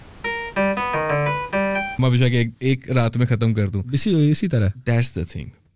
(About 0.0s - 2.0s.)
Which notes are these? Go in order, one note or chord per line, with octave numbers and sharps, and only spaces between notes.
A#4
G3
B3
D#3
D3
B4
G3
G5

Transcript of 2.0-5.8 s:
میں ایک رات میں ختم کر دوں اسی اسی طرح دیٹس دا تھنگ